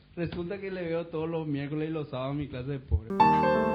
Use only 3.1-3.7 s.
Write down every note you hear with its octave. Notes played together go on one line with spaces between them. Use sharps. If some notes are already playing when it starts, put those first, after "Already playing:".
Already playing: G3
D#2 A5
C5
A3